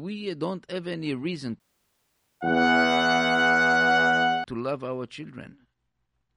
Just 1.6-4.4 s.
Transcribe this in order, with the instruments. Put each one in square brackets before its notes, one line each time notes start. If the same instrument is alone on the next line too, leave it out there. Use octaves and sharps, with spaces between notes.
[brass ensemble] E2 F#5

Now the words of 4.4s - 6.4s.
to love our children.